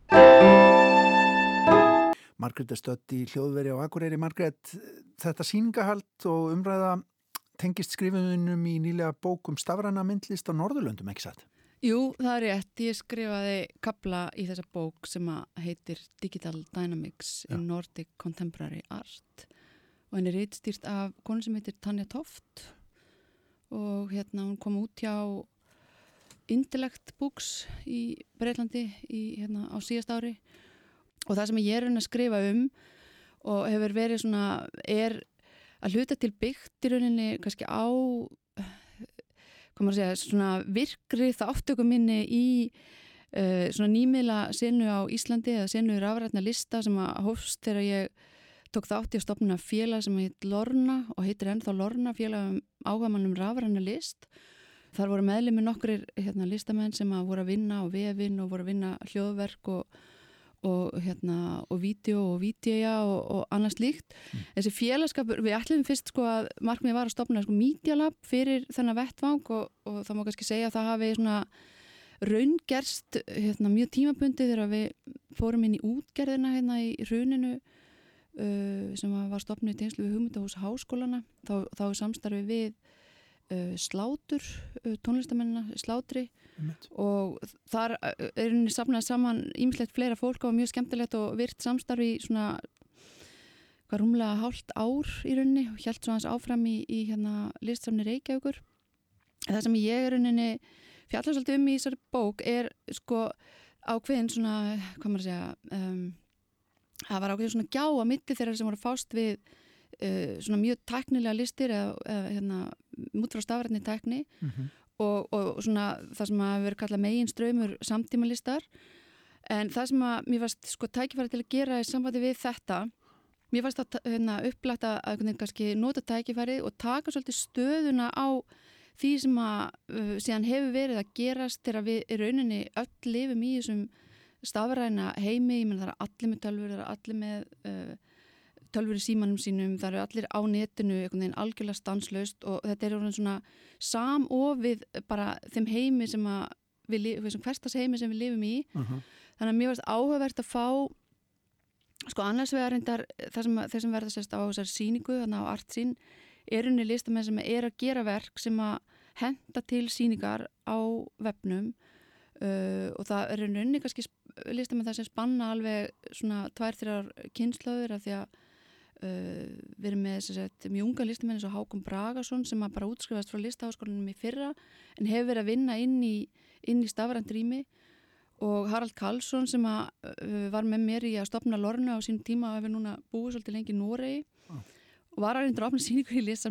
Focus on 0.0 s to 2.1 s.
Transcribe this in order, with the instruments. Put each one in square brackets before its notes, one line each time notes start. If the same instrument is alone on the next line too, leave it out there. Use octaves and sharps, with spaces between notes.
[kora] C4 E4 G4 [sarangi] A5
[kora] G3
E4 G#4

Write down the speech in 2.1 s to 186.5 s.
Margret er stött í hljóðveri á Akureyri. Margret, þetta síningahald og umræða tengist skrifunum í nýlega bókum stafræna myndlist á Norðurlöndum, ekki satt? Jú, það er rétt. Ég skrifaði kabla í þessa bók sem heitir Digital Dynamics Já. in Nordic Contemporary Art og henni er reittstýrt af konu sem heitir Tanja Toft og hérna hún kom út hjá Intellect Books í Breitlandi í, hérna, á síðast ári og það sem ég er að skrifa um og hefur verið svona er að hluta til byggt í rauninni kannski á segja, svona virkri þáttökum minni í uh, svona nýmiðla senu á Íslandi eða senu í rafrætna lista sem að hófst þegar ég tók þátt í að stopna félag sem heit Lorna og heitir ennþá Lorna félag um áhagamannum rafrætna list. Þar voru meðlið með nokkur hérna, listamenn sem að voru að vinna og vefinn og voru að vinna hljóðverk og, og, hérna, og vídeo og vídea og, og annars líkt. Mm. Þessi félagskapur, við ætlum fyrst sko að markmiði var að stopna sko Media Lab fyrir þennan vettvang og það má kannski segja að það hafi svona raungerst hérna, mjög tímabundi þegar við fórum inn í útgerðina hérna í runinu uh, sem var stopnið í tengslu við hugmyndahús háskólana. Þá, þá samstarfið við uh, slátur uh, tónlistamennina slátri Mitt. og þar uh, er henni safnað saman ímislegt fleira fólk og mjög skemmtilegt og virt samstarfi í svona hvað rúmlega hálft ár í rauninni og helt svo hans áfram í, í hérna listsamni Reykjavíkur það sem ég er rauninni fjallast alltaf um í þessari bók er sko ákveðin svona hvað maður segja um, það var ákveðin svona gjá að milli þeirra sem voru fást við uh, svona mjög teknilega listir eða, eða hérna, mút frá stafrætni tekni mm -hmm. og, og svona það sem að vera kallað megin ströymur samtíma listar en það sem að mér varst sko tækifæri til að gera í sambandi við þetta mér varst að hérna, upplæta að kannski nota tækifæri og taka svolítið stöðuna á því sem að uh, síðan hefur verið að gerast þegar við í rauninni öll lifum í þessum stafræna heimi, ég menn það er allir með tölfur, það er allir með uh, tölfur í símanum sínum, það eru allir á netinu algjörlega stanslaust og þetta er svona samofið bara þeim heimi sem að við, þessum hverstas heimi sem við lifum í uh -huh. þannig að mér varst áhugavert að fá sko annars vegar reyndar þeir sem verða sérst á þessar síningu þannig á artsín er unni listamenn sem er að gera verk sem að henda til síningar á vefnum uh, og það er unni kannski listamenn það sem spanna alveg svona tvær-þrjar kynnslöður af því að Uh, við erum með sagt, mjög unga listamenn eins og Hákon Bragason sem bara útskrifast frá listaháskólanum í fyrra en hefur verið að vinna inn í, í stafrandrými og Harald Karlsson sem að, uh, var með mér í að stopna Lorna á sín tíma og hefur núna búið svolítið lengi í Noregi. Ah. og var að reynda að opna síningu í